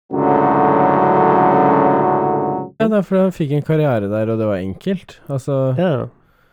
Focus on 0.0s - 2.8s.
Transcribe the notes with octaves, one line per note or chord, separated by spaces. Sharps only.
C#2 F#2 A2 D3 F#3